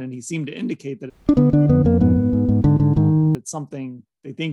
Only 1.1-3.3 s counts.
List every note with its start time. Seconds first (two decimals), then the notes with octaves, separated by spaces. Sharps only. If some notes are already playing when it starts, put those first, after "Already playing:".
1.29 D4
1.37 D3 B3
1.53 D3 D4
1.69 F2 B3
1.85 F2 A#3
2.01 G#2 B3
2.16 G#2
2.33 G#2
2.49 G#2
2.64 G#2 D3
2.80 G#2 D3
2.96 G#2 D#3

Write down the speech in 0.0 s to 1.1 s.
and he seemed to indicate that